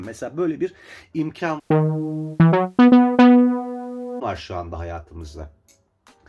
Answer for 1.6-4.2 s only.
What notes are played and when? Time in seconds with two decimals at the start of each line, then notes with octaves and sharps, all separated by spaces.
1.70 D#3
2.40 E3
2.53 F#3
2.79 B3
2.92 B3
3.19 B3